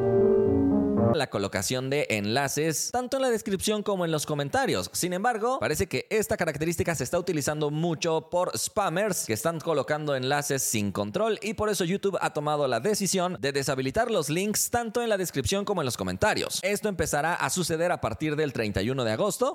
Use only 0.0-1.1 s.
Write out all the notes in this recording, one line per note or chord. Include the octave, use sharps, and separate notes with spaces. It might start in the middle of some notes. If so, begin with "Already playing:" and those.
Already playing: A#2 G4
A3
F#2
G#3
A#2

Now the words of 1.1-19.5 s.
la colocación de enlaces tanto en la descripción como en los comentarios. Sin embargo, parece que esta característica se está utilizando mucho por spammers que están colocando enlaces sin control y por eso YouTube ha tomado la decisión de deshabilitar los links tanto en la descripción como en los comentarios. Esto empezará a suceder a partir del 31 de agosto